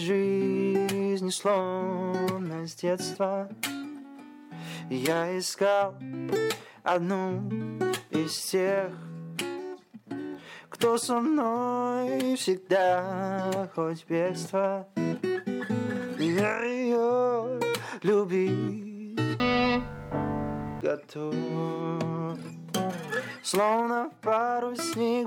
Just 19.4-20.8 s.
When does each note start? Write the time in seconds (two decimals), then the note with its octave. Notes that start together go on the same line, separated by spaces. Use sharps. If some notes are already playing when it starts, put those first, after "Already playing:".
Already playing: G2 D3 A3 B3 D4
20.11 G2 D3 A3 D4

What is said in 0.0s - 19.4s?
жизни словно с детства я искал одну из тех, кто со мной всегда, хоть бегство. Я ее любить